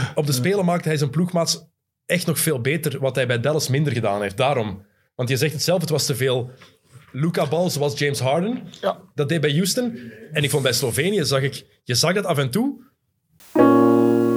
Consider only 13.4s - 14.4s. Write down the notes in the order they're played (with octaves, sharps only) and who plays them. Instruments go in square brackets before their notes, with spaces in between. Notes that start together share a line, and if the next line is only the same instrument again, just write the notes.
[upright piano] D#4
[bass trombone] A#2 [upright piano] C#4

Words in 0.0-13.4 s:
op de Spelen maakte hij zijn ploegmaats echt nog veel beter, wat hij bij Dallas minder gedaan heeft. Daarom. Want je zegt het zelf, het was te veel Luca-bal zoals James Harden. Ja. Dat deed bij Houston. En ik vond bij Slovenië, zag ik, je zag het af en toe,